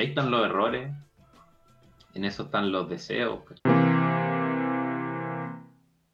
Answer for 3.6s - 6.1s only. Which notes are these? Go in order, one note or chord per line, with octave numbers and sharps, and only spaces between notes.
C3 E3 A#3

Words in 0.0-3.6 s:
ahí están los errores, en eso están los deseos,